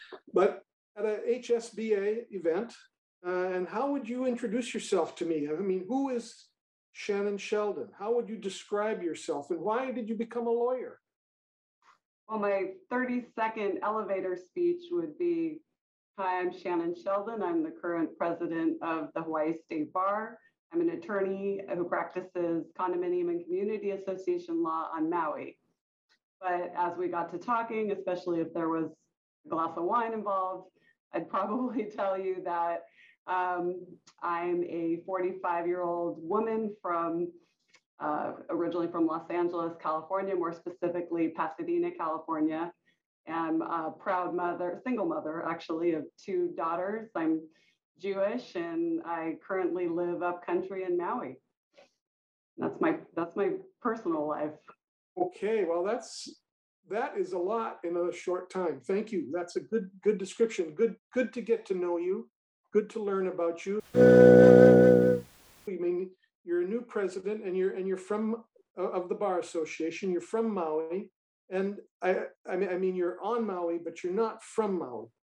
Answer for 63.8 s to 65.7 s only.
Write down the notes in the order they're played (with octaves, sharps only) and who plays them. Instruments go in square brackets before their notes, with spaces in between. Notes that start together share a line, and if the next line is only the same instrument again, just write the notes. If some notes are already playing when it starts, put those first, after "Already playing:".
[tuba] B1 [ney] B4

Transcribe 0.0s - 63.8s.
but at a HSBA event. Uh, and how would you introduce yourself to me? I mean, who is Shannon Sheldon? How would you describe yourself, and why did you become a lawyer? Well, my 30 second elevator speech would be Hi, I'm Shannon Sheldon. I'm the current president of the Hawaii State Bar. I'm an attorney who practices condominium and community association law on Maui. But as we got to talking, especially if there was a glass of wine involved, I'd probably tell you that um, I'm a 45 year old woman from uh, originally from Los Angeles, California, more specifically Pasadena, California. I'm a proud mother, single mother actually, of two daughters. I'm Jewish, and I currently live up country in Maui. That's my that's my personal life. Okay, well that's that is a lot in a short time. Thank you. That's a good good description. Good good to get to know you. Good to learn about you.